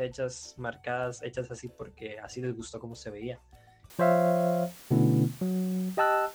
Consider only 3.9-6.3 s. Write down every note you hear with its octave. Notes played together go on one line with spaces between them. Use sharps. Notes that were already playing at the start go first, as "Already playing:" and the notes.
F3 C5 C#5 E5 F5
B2 D3 A3 B3 C#4 E4
F#3
G4 D#5 G5 A5 E6 F#6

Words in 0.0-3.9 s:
hechas, marcadas, hechas así porque así les gustó como se veía.